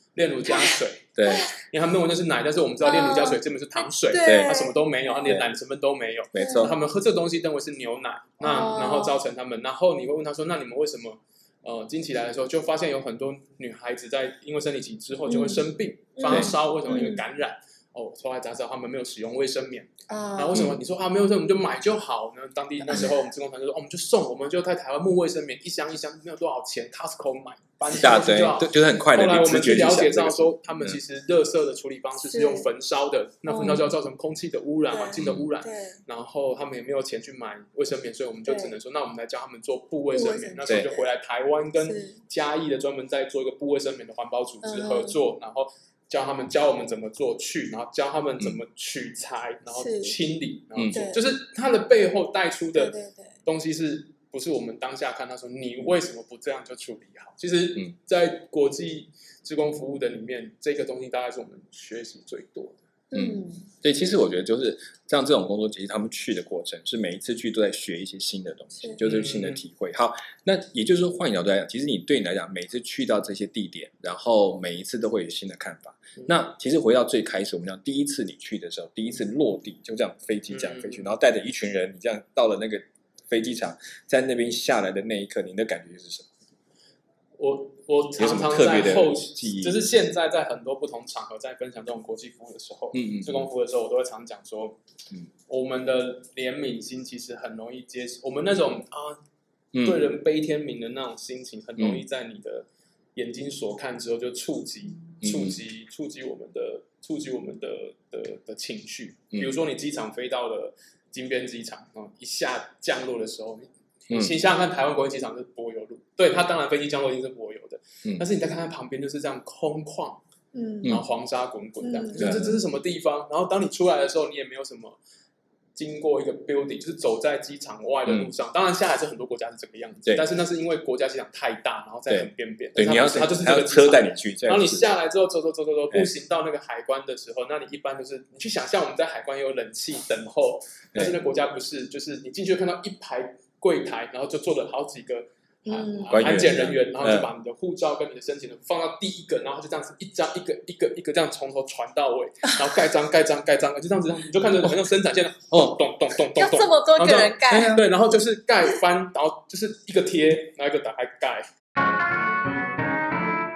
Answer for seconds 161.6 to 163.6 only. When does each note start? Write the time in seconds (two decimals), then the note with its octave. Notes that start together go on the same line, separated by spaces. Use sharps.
161.77 F3 G#3 C#4 F#4
161.99 F4
162.11 D#3 F#3 A3 F#4
162.45 C#3 F#3 B3
162.78 D#3 G#3 C#4 D#4
163.11 D3 F3 A3 D4 E4